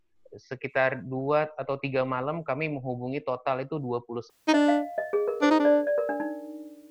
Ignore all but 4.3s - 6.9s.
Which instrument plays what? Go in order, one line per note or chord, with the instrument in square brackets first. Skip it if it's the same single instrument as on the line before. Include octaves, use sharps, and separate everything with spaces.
[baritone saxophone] D#4
[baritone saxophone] D4 [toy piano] D#5
[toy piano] F5
D#5
G#4
A#4
[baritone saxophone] D4 [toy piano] C5
[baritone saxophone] D#4
D4
[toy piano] D5
D5
A#4
D4
D#4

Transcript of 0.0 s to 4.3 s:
sekitar dua atau tiga malam kami menghubungi total itu 21